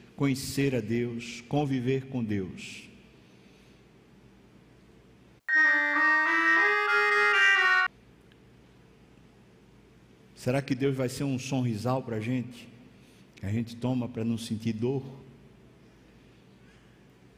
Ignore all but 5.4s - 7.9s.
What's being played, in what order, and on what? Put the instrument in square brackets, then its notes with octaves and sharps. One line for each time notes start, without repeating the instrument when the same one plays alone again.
[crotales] G6 A#6
[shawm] D#4
D4
[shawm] D#4 [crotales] D6
[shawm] E4
[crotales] G6 A#6
[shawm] G#4
[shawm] G#4 [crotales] F6
[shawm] G#4
[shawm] G4 [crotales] A#6 D7 F7
[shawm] F#4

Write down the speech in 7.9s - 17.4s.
Será que Deus vai ser um sorrisal para a gente? Que a gente toma para não sentir dor?